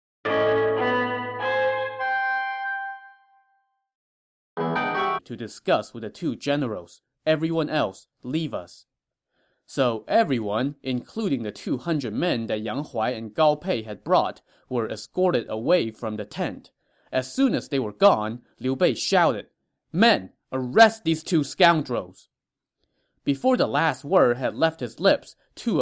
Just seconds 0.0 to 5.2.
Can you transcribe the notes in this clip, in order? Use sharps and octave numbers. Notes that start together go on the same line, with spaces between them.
A2 C#4 D5 D#5
B3
C5 G#5
G5 C6
E2 E3
D4 D#4 D5 F#5 G5 A5
F#4 G4 D5 E5 C#6